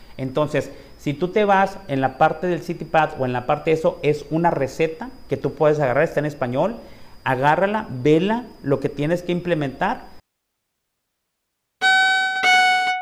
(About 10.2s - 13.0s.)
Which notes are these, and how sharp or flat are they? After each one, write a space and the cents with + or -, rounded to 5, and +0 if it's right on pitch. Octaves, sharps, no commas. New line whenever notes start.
F#5 +45
F#5 +0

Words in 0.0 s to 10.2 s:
Entonces, si tú te vas en la parte del CityPad o en la parte de eso, es una receta que tú puedes agarrar, está en español, agárrala, vela lo que tienes que implementar